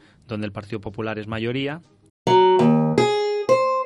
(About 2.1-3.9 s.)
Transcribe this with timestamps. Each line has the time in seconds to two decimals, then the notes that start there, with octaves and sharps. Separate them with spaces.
2.27 F#3
2.59 D#2
2.98 G#4
3.49 C5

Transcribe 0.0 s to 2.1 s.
donde el Partido Popular es mayoría,